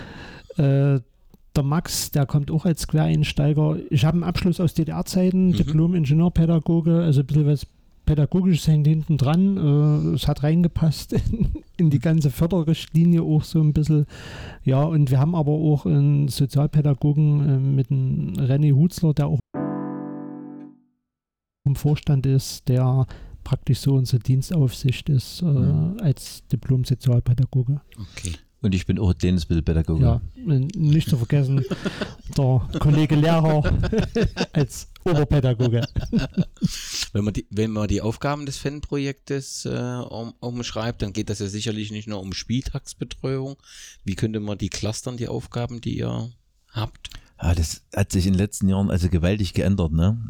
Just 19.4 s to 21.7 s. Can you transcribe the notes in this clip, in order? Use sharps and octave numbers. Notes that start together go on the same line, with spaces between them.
D3 G3 B3 E4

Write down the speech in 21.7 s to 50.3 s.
im Vorstand ist, der praktisch so unsere Dienstaufsicht ist äh, mhm. als Diplom-Sozialpädagoge. Okay. Und ich bin auch Tennisbildpädagoge. Ja, nicht zu vergessen, der Kollege Lehrer als Oberpädagoge. Wenn man die, wenn man die Aufgaben des Fanprojektes äh, um, umschreibt, dann geht das ja sicherlich nicht nur um Spieltagsbetreuung. Wie könnte man die clustern, die Aufgaben, die ihr habt? Ja, das hat sich in den letzten Jahren also gewaltig geändert. Ne?